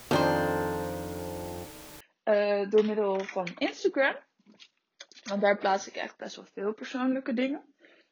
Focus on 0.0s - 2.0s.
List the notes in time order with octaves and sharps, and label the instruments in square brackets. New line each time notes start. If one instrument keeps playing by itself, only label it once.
[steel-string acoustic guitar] F2 [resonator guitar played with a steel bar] D#3 D4 C5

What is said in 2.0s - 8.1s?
uh, door middel van Instagram. Want daar plaats ik echt best wel veel persoonlijke dingen.